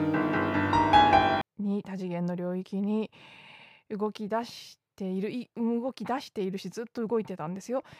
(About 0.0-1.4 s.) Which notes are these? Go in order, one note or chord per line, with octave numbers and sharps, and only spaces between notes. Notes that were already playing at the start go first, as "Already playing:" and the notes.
Already playing: G2 D#3
G1
G1
G2
D#3 A#5
G1 G#5
G1 G5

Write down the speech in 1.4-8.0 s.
に多次元の領域に動き出してている動き出しているしずっと動いてたんですよ。